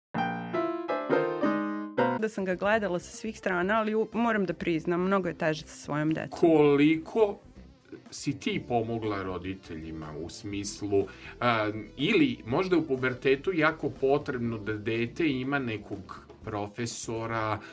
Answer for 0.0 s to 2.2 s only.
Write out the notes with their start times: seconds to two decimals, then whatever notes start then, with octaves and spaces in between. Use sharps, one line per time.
0.14 A#1 G5
0.53 E4 F4 E5
0.88 D4 C5 D5 E5 G#5
1.09 D#3 D#4 F4 A4 A#4 C5
1.41 G#3 D#4 D5
1.97 B2 B4 C5 F5 A#5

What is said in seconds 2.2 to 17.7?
da sam ga gledala sa svih strana, ali u- moram da priznam, mnogo je teže sa svojom decom. koliko si ti pomogla roditeljima u smislu a, ili možda u pubertetu jako potrebno da dete ima nekog profesora,